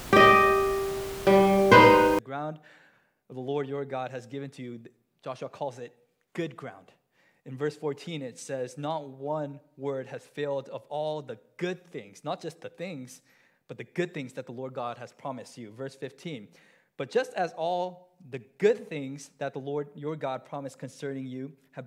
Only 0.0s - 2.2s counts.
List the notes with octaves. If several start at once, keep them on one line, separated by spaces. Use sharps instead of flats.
G4 D#5
G3
D#4 B4 C5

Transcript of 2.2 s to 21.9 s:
ground of the Lord your God has given to you, Joshua calls it good ground. In verse 14, it says, Not one word has failed of all the good things, not just the things, but the good things that the Lord God has promised you. Verse 15, But just as all the good things that the Lord your God promised concerning you have